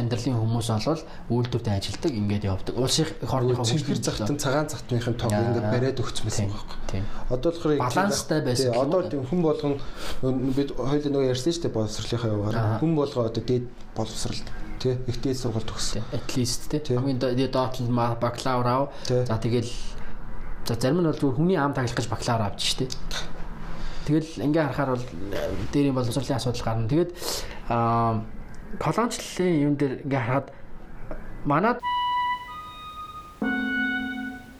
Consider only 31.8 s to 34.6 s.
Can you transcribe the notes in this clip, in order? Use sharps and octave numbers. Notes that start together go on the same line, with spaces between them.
B5
D#6
A3 A#3 C4 F#5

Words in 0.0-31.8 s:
амьдралын хүмүүс бол үйлдвэртэй ажилдаг ингээд явдаг. Улсын хорныхоо цэнхэр захтан цагаан захтныхын тог ингээд бариад өгсөн байсан Тийм. байхгүй. Тийм. Одоо болохоор Баланстай байсан Тий, Одоо хүн болгон бид хоёул нөгөө ярьсан шүү дээ боловсролынхаа Аа. яваар. Хүн болгоо одоо дээд боловсролд тий их дээд сургалт төгссөн. At least тий. Хамгийн дээд ма- бакалавр ав. Тийм. За тэгэл за зарим нь бол зүгээр хүний ам таглах гэж бакалавр авч штэ. Тэгэл ингээ харахаар бол э, дээр юм боловсролын асуудал гарна. Тэгээд аа колоничлалын юм дээр ингээ харахад манад